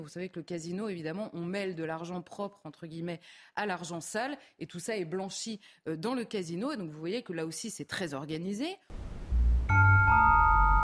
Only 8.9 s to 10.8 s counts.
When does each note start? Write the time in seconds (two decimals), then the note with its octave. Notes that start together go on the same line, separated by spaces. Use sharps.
9.31 A#1
9.69 G2 A5 F6 C#7
10.08 D2 A5 A#5 D#6
10.28 F1
10.50 F#1